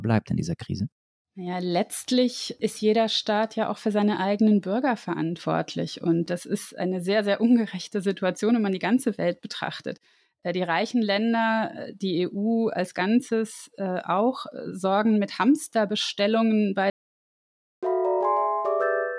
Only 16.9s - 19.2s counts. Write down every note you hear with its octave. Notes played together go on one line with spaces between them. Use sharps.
F#4 A4 E5 F5 B5
D5 A#5
G#4 G#5 C6
E5
G4 G#4 D5 E5 C#6 D6
B4 E6 G6 A6